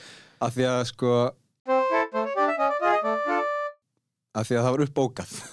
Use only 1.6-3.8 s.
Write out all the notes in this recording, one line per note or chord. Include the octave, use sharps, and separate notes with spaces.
C4 C5
E4 A4
A3 C5
C#5
D4 G4 D5
E5
C#4 D#5
D5
F4 G#4 D#5
D#5
A3 D5
D4 F4 A4